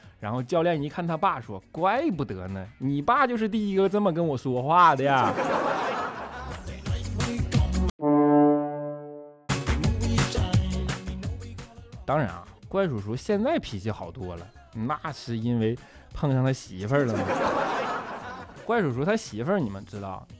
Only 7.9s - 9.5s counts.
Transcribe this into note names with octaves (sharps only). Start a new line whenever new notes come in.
D3